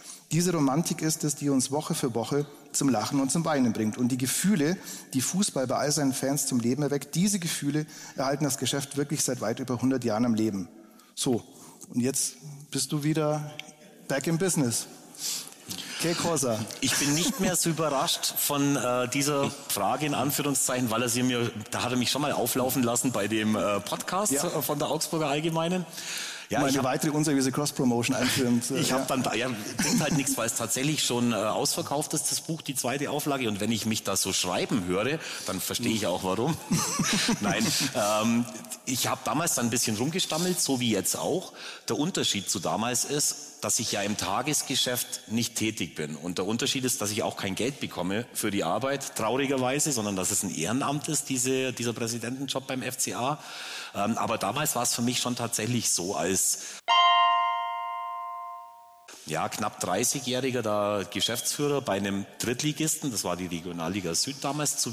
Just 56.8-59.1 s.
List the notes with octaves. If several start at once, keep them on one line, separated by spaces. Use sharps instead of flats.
F5 A#5 C6